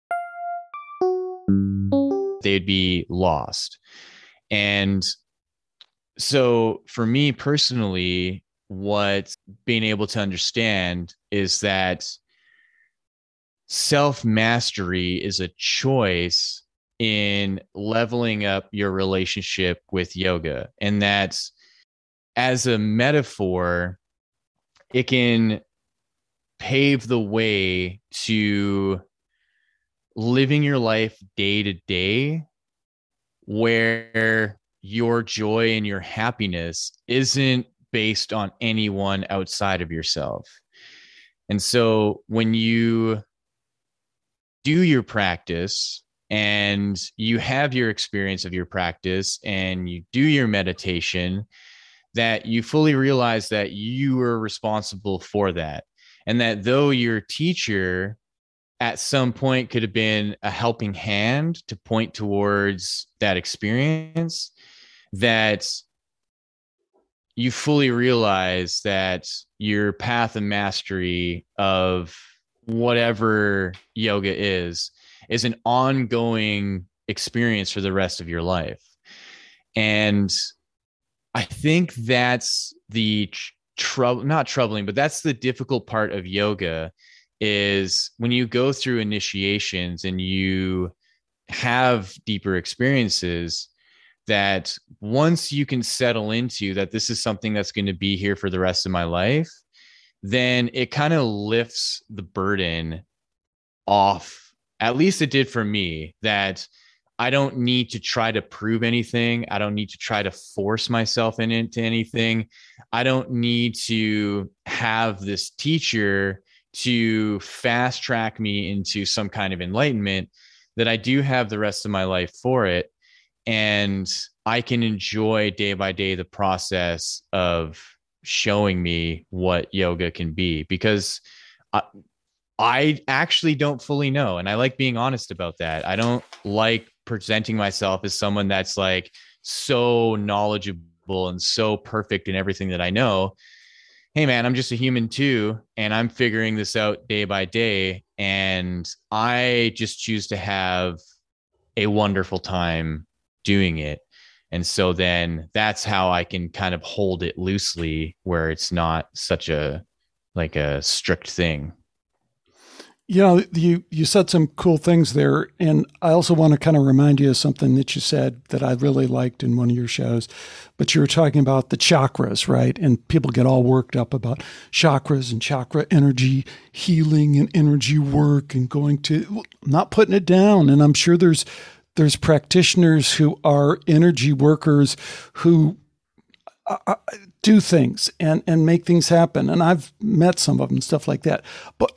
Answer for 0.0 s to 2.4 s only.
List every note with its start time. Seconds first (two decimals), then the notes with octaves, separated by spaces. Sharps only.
0.11 F5
0.74 D6
1.01 F#4
1.48 G2
1.92 C#4
2.11 G4